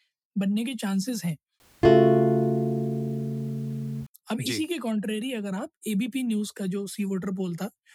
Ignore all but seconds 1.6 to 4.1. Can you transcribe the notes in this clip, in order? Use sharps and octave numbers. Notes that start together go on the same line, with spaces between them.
C#3 A3 F4 F#4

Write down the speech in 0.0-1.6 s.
बनने के चांसेस हैं।